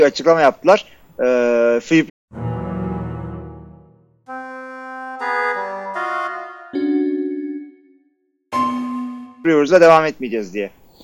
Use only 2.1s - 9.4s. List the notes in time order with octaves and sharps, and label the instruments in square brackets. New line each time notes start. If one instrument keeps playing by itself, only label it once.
[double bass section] D#2 A#2 E3 F#3
[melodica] C4
B3 G#4 B4 A#5
G3
F4 F#4 D#5 F5
[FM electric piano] C#4 D4 F#4
[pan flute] B3 [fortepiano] C6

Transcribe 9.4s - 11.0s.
Rivers'la devam etmeyeceğiz diye.